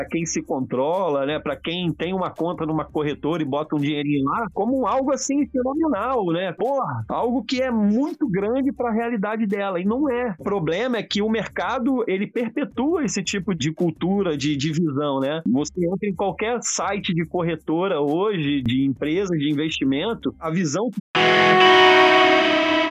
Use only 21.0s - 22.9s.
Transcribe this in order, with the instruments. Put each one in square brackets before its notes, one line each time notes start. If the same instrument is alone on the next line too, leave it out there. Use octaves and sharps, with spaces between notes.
[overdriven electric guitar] E3 G#3 [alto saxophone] F#4
[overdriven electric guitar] D#4 E4